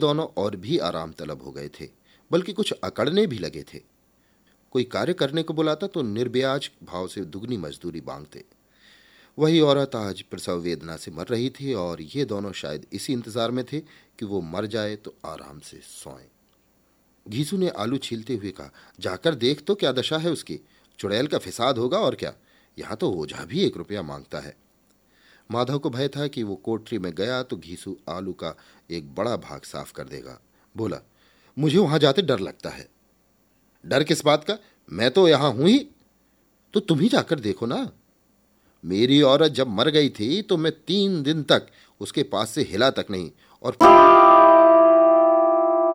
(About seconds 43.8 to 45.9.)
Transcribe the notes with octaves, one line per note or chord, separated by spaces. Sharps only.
E4 F4 G4 D#5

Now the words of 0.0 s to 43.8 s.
दोनों और भी आराम तलब हो गए थे, बल्कि कुछ अकड़ने भी लगे थे। कोई कार्य करने को बुलाता तो निर्ब्याज भाव से दुगनी मजदूरी मांगते वही औरत आज प्रसव वेदना से मर रही थी और ये दोनों शायद इसी इंतज़ार में थे कि वो मर जाए तो आराम से सोएँ। घीसू ने आलू छीलते हुए कहा, जाकर देख तो क्या दशा है उसकी? चुड़ैल का फिसाद होगा और क्या? यहाँ तो ओझा भी एक रुपया माँगता है। माधव को भय था कि वो कोठरी में गया तो घीसू आलू का एक बड़ा भाग साफ़ कर देगा। बोला, मुझे वहाँ जाते डर लगता है। डर किस बात का? मैं तो यहाँ हूँ ही। तो तुम ही जाकर देखो ना। मेरी औरत जब मर गई थी तो मैं तीन दिन तक उसके पास से हिला तक नहीं, और